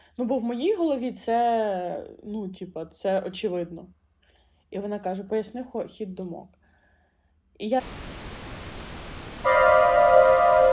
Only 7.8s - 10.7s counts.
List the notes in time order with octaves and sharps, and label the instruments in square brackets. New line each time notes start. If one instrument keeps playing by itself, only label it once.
[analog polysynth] C5 D5 D#5 F5 B5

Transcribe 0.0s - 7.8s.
Ну, бо в моїй голові це, ну, типа, це очевидно. І вона каже: поясни хід думок. І я